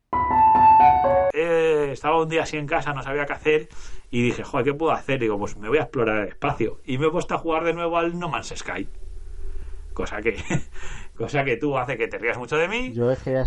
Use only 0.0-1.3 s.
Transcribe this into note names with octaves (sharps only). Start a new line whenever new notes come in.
B5
A5
A5
F#5
C#5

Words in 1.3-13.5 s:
eh, estaba un día así en casa, no sabía qué hacer. Y dije, joder, ¿qué puedo hacer? Digo, pues me voy a explorar el espacio. Y me he puesto a jugar de nuevo al No Man's Sky. Cosa que cosa que tú hace que te rías mucho de mí, Yo es que ya que